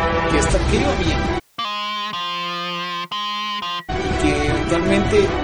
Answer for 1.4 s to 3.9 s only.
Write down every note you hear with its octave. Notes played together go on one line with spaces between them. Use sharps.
A#3
G#3
F3
G#3
F3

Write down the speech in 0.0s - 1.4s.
que, está, que iba bien